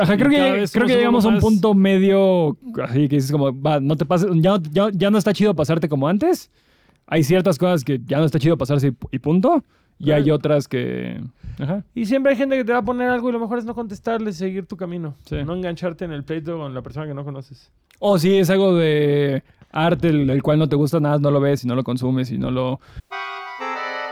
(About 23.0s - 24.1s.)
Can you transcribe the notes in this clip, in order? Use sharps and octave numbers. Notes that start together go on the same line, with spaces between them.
G4 F5 F#5 B5 C#6 D#6
B5
C4 G#4 A4 A#5 D6 E6
A4 D5 D#5 F#5 B5